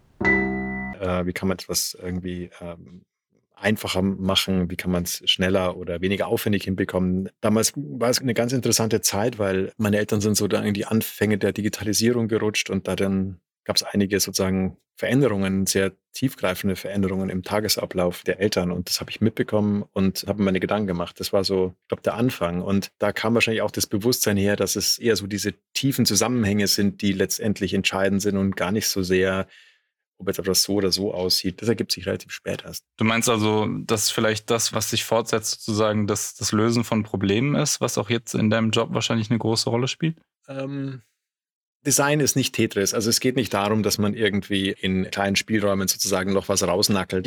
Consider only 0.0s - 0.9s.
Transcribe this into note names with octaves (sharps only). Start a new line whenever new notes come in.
C2 B6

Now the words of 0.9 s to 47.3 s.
Äh, wie kann man etwas irgendwie ähm, einfacher machen? Wie kann man es schneller oder weniger aufwendig hinbekommen? Damals war es eine ganz interessante Zeit, weil meine Eltern sind so da in die Anfänge der Digitalisierung gerutscht und da dann gab es einige sozusagen Veränderungen, sehr tiefgreifende Veränderungen im Tagesablauf der Eltern. Und das habe ich mitbekommen und habe mir meine Gedanken gemacht. Das war so, ich glaube, der Anfang. Und da kam wahrscheinlich auch das Bewusstsein her, dass es eher so diese tiefen Zusammenhänge sind, die letztendlich entscheidend sind und gar nicht so sehr ob jetzt etwas so oder so aussieht, das ergibt sich relativ spät erst. Du meinst also, dass vielleicht das, was sich fortsetzt, sozusagen das, das Lösen von Problemen ist, was auch jetzt in deinem Job wahrscheinlich eine große Rolle spielt? Ähm, Design ist nicht Tetris. Also es geht nicht darum, dass man irgendwie in kleinen Spielräumen sozusagen noch was rausnackelt.